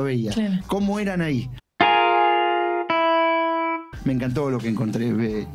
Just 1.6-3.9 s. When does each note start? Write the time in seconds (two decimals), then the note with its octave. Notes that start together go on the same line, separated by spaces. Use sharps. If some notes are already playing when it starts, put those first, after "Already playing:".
1.81 F4 G#4 A#4 G#5
2.90 E4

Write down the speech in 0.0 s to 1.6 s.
veía. Claro. Cómo eran ahí.